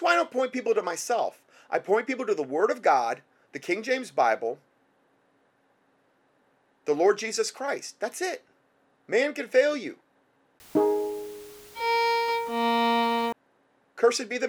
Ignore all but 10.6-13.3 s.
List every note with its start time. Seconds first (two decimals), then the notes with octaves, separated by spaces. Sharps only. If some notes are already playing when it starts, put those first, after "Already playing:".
10.75 D#4 G#4
11.78 A#4
12.50 A#3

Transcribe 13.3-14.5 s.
Cursed be the